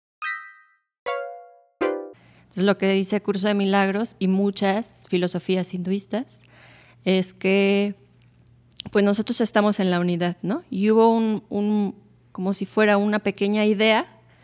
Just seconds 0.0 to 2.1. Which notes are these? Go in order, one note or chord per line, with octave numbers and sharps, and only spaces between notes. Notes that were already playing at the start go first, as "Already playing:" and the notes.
D#6 E6 G6 A#6 B6
B4 C#5 F5
D#4 F4 G4 B4 C5 D5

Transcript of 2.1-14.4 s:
Entonces, lo que dice Curso de Milagros y muchas filosofías hinduistas es que pues nosotros estamos en la unidad, ¿no? Y hubo un, un como si fuera una pequeña idea